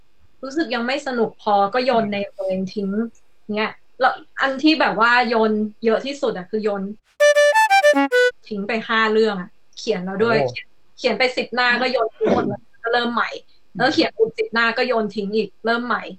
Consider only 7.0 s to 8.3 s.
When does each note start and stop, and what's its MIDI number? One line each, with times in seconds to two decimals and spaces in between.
7.20 7.31 74
7.35 7.53 74
7.54 7.65 81
7.70 7.79 79
7.83 7.93 74
7.95 8.05 61
8.11 8.28 71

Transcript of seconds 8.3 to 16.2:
ทิ้งไปห้าเรื่องอะเขียนแล้วด้วยโอ้เขียนเขียนไปสิบหน้าก็โยนทิ้งหมดเลยก็เริ่มใหม่แล้วเขียนอีกสิบหน้าก็โยนทิ้งอีก เริ่มใหม่